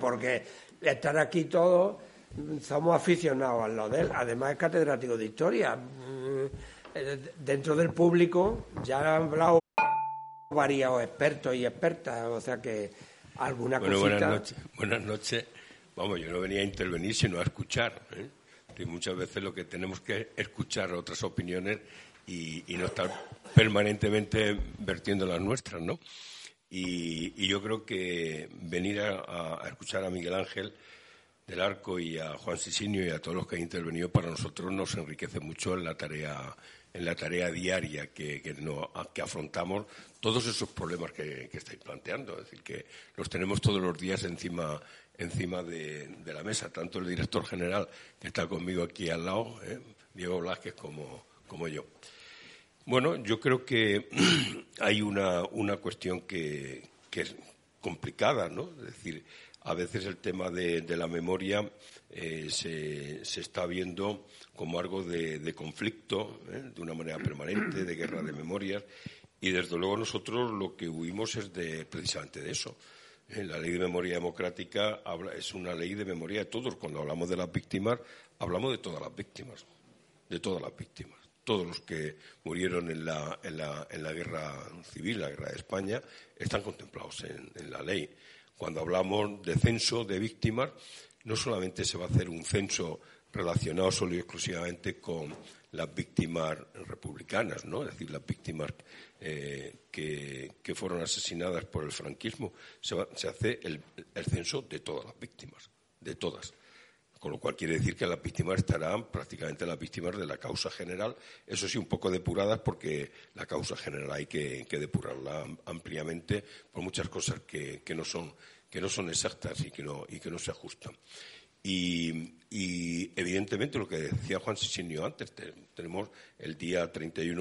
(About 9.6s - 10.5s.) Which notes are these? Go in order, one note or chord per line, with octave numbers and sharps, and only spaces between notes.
A5